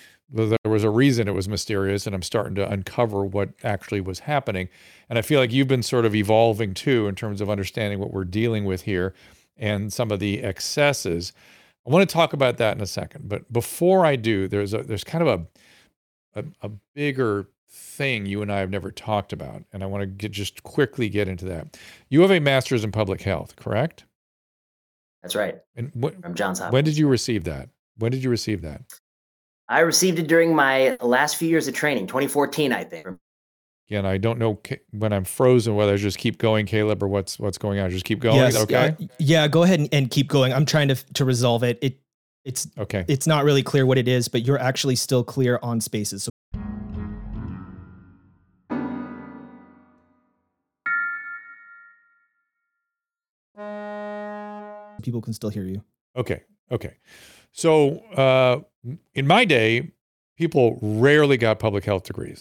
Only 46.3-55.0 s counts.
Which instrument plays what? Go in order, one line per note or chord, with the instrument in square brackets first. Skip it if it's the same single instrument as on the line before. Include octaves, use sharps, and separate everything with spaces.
[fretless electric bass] A#1 F#2 A#2 G#3
E1 F2 G#2 G#3
F#1
E2 A2 C3
F#2
[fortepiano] F2 D3 D#3 G3 B3 C#4
[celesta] F6 A6 A#6 C#7
[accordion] G#3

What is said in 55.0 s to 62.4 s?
people can still hear you. Okay. Okay. So uh, in my day, people rarely got public health degrees.